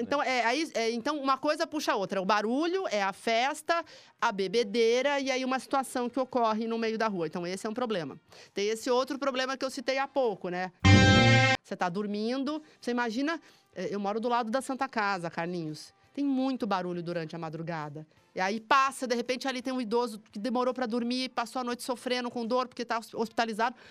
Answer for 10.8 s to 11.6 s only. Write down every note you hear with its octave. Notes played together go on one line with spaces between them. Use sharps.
G2 C4
A#2
G2
A#2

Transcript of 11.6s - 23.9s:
Você está dormindo, você imagina... eh, Eu moro do lado da Santa Casa, Carlinhos. Tem muito barulho durante a madrugada. E aí passa, de repente ali tem um idoso que demorou para dormir, passou a noite sofrendo com dor porque está hospitalizado,